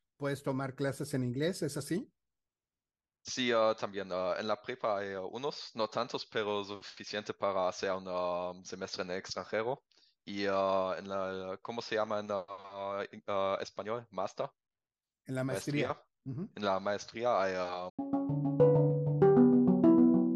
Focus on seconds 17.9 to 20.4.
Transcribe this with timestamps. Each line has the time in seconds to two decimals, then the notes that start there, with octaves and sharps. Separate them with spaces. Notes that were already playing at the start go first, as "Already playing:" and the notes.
17.99 C#4
18.13 C#4
18.29 D3
18.45 C#4
18.60 D3 B4
18.75 D3
18.90 D3
19.06 D3
19.22 F#3 G4
19.37 B3
19.53 B3
19.68 F#3
19.84 B3 E4
19.98 B3
20.14 F#3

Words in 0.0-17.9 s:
puedes tomar clases en inglés, ¿es así? Sí, uh, también en la prepa hay unos, no tantos, pero suficiente para hacer un um, semestre en el extranjero. Y en la, ¿cómo se llama en español? Master. En la maestría. maestría. Uh -huh. En la maestría hay